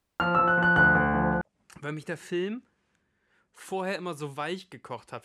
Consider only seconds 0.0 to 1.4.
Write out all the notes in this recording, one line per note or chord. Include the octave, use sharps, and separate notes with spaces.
F3 F6
F3 E6
F#6
F3
F#6
D2 F#6
D2
F3